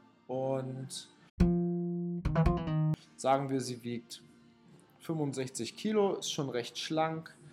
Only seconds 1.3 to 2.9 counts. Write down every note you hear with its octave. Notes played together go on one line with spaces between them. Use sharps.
F3
D#3
E3
F3
E3
D#3